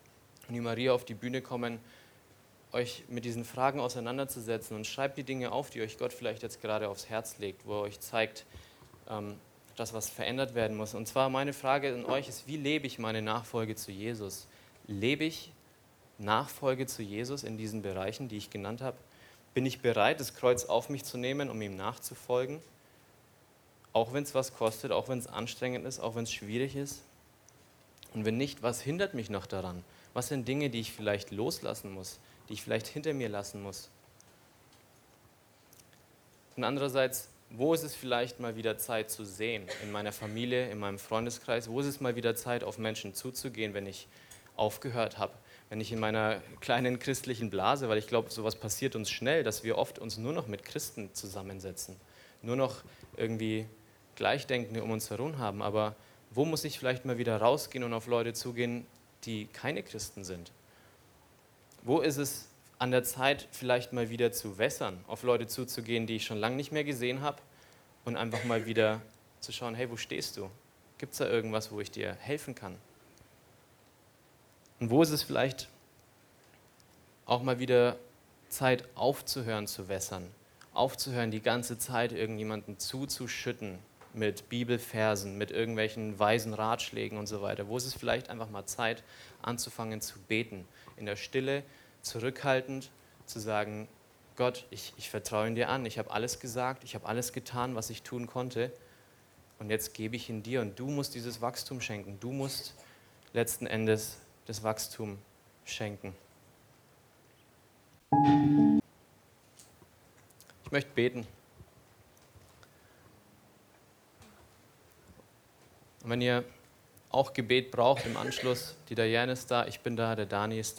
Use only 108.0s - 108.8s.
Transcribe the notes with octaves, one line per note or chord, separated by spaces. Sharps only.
D3 G#5
D3
D3
A3